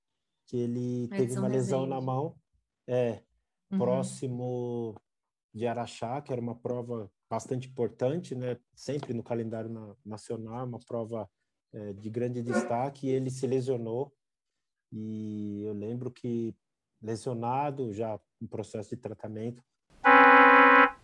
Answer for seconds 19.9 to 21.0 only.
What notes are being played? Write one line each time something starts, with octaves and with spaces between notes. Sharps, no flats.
C4 C#4 B4